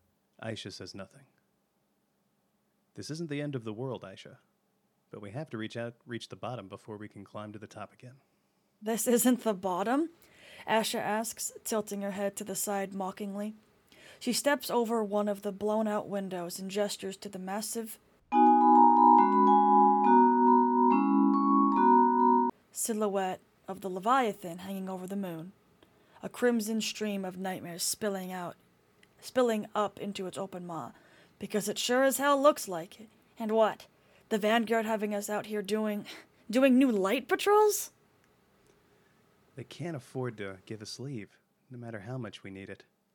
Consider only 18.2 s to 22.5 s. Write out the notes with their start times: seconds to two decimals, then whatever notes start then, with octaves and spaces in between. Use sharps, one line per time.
18.32 B3 D#4 F#4 G#5
18.46 G#5
18.61 B5
18.75 A#5
18.97 B5
19.18 G#3 C#4 F#4 B5
19.32 B5
19.47 G#5
20.04 B3 F#4 A#5
20.47 B5
20.91 G#3 C#4 E4
21.34 C#6
21.72 A#5
21.76 B3 F#4 B5
22.20 B5